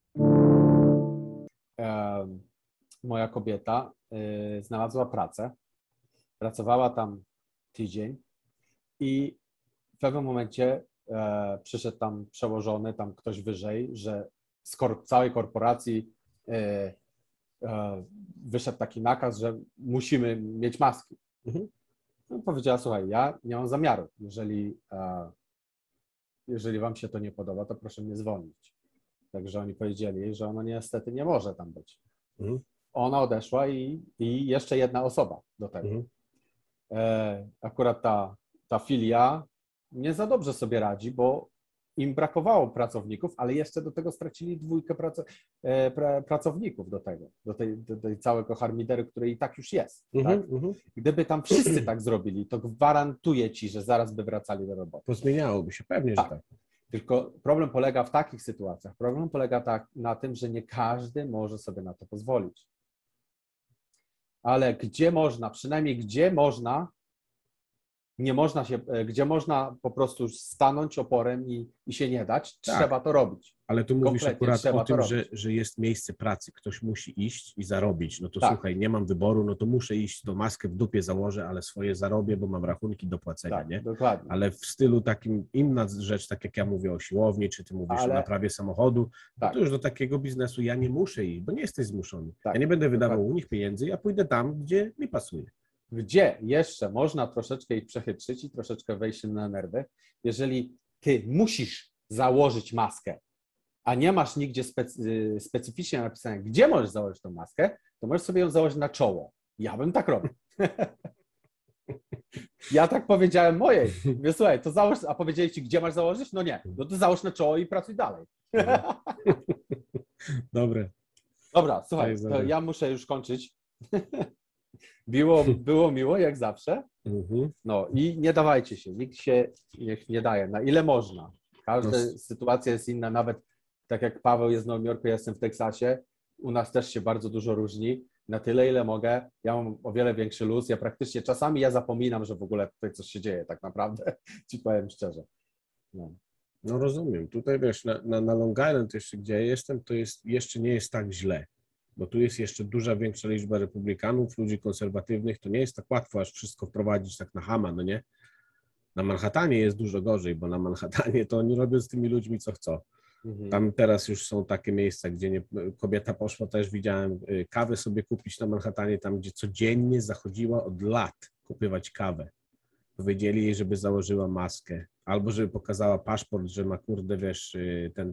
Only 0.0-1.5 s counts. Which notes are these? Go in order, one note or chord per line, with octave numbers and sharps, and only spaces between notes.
A2 D3 F3 D4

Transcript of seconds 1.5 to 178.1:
em, moja kobieta y, znalazła pracę, pracowała tam tydzień i w pewnym momencie e, przyszedł tam przełożony, tam ktoś wyżej, że z kor- całej korporacji e, e, wyszedł taki nakaz, że musimy mieć maski. Mhm. No, powiedziała, słuchaj, ja nie mam zamiaru, jeżeli e, jeżeli wam się to nie podoba, to proszę mnie zwolnić. Także oni powiedzieli że ona niestety nie może tam być. Mhm. Ona odeszła i, i jeszcze jedna osoba do tego. Mhm. E, akurat ta, ta filia nie za dobrze sobie radzi, bo im brakowało pracowników, ale jeszcze do tego stracili dwójkę praco, e, pra, pracowników do tego, do tej, do tej całego harmideru, który i tak już jest. Mhm, Tak? mhm. Gdyby tam wszyscy tak zrobili, to gwarantuję ci, że zaraz by wracali do roboty. Pozmieniałoby się, pewnie, że Tak. tak. Tylko problem polega w takich sytuacjach. Problem polega tak, na tym, że nie każdy może sobie na to pozwolić. Ale gdzie można, przynajmniej gdzie można, nie można się, e, gdzie można po prostu stanąć oporem i, i się nie dać, Tak. trzeba to robić. Ale tu mówisz Kompletnie akurat o tym, że, że jest miejsce pracy, ktoś musi iść i zarobić. No to Tak. słuchaj, nie mam wyboru, no to muszę iść, to maskę w dupie założę, ale swoje zarobię, bo mam rachunki do płacenia, Tak, nie? dokładnie. Ale w stylu takim, inna rzecz, tak jak ja mówię o siłowni, czy ty mówisz Ale- o naprawie samochodu, no Tak. to już do takiego biznesu ja nie muszę iść, bo nie jesteś zmuszony. Tak, ja nie będę wydawał u nich pieniędzy, ja pójdę tam, gdzie mi pasuje. Gdzie jeszcze można troszeczkę ich przechytrzyć i troszeczkę wejść im na nerwy, jeżeli ty musisz założyć maskę, a nie masz nigdzie specy, specyficznie napisane, gdzie możesz założyć tą maskę, to możesz sobie ją założyć na czoło. Ja bym tak robił. Ja tak powiedziałem mojej. Mówię, słuchaj, to załóż, a powiedzieli ci, gdzie masz założyć? No nie. No to załóż na czoło i pracuj dalej. Dobre. Dobra, słuchaj, ja muszę już kończyć. Było, było miło, jak zawsze. Mhm. No i nie dawajcie się, nikt się niech nie daje, na ile można. Każda No. sytuacja jest inna, nawet tak jak Paweł jest w Nowym Jorku, ja jestem w Teksasie, u nas też się bardzo dużo różni. Na tyle, ile mogę, ja mam o wiele większy luz. Ja praktycznie czasami ja zapominam, że w ogóle tutaj coś się dzieje, tak naprawdę. Ci powiem szczerze. No. No rozumiem. Tutaj wiesz, na, na, na Long Island jeszcze, gdzie ja jestem, to jest, jeszcze nie jest tak źle, bo tu jest jeszcze duża większa liczba republikanów, ludzi konserwatywnych, to nie jest tak łatwo aż wszystko wprowadzić tak na hama, no nie? Na Manhattanie jest dużo gorzej, bo na Manhattanie to oni robią z tymi ludźmi co chcą. Mhm. Tam teraz już są takie miejsca, gdzie nie, kobieta poszła, też widziałem, y, kawę sobie kupić na Manhattanie, tam gdzie codziennie zachodziła od lat kupywać kawę. Powiedzieli jej, żeby założyła maskę, albo żeby pokazała paszport, że ma kurde, wiesz, y, ten,